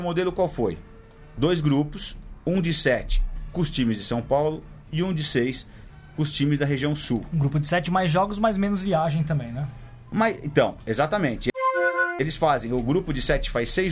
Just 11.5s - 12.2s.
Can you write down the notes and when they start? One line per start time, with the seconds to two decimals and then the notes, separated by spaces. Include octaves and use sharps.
11.55 C5 C6
11.74 F4 F#6
11.93 F4 F#6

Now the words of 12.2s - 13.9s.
Eles fazem, o grupo de sete faz seis